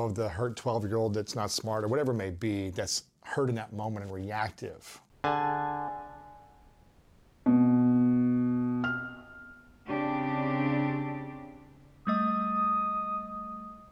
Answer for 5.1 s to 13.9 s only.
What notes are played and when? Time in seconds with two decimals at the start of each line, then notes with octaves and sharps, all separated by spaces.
5.24 D3 G#4 G#5 A5
7.46 B2
8.84 F6
9.87 C#3 C4 D4 G4
12.07 G3 A3 D#5 D#6